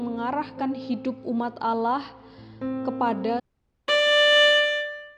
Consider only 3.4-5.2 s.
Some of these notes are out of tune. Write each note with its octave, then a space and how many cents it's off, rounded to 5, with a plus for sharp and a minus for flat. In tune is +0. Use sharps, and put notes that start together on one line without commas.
D5 +10